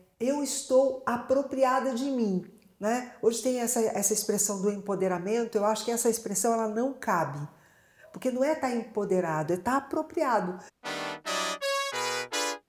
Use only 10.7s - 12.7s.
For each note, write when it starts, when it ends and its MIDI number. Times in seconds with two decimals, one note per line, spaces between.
10.85 11.14 51
10.85 11.14 55
10.85 11.14 57
10.85 11.14 59
10.85 11.14 62
11.26 11.53 54
11.26 11.53 55
11.26 11.53 62
11.26 11.53 64
11.26 11.53 74
11.26 11.53 75
11.62 11.89 73
11.93 12.22 47
11.93 12.22 68
11.93 12.22 70
11.93 12.22 71
12.32 12.53 62
12.32 12.53 65
12.32 12.53 68
12.32 12.53 69
12.32 12.53 71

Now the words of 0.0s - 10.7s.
eu estou apropriada de mim. Né? Hoje tem essa, essa expressão do empoderamento, eu acho que essa expressão ela não cabe. Porque não é estar tá empoderado, é estar tá apropriado.